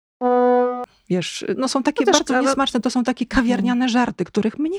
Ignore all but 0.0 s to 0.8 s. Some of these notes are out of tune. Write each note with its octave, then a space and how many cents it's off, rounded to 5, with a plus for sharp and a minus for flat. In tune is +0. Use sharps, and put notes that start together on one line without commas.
B3 +0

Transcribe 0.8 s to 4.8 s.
wiesz, no są takie No bardzo niesmaczne, to są takie kawiarniane żarty, których my nie